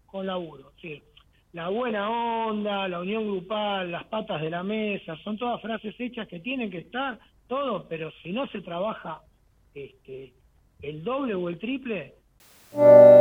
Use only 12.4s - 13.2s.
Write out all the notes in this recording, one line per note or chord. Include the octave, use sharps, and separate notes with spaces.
B2 G3 D4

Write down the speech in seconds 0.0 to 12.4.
con laburo, sí. La buena onda, la unión grupal, las patas de la mesa, son todas frases hechas que tienen que estar, todo, pero si no se trabaja este, el doble o el triple,